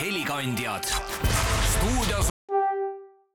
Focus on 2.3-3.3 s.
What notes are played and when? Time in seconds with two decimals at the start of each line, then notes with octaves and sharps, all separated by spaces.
2.50 G4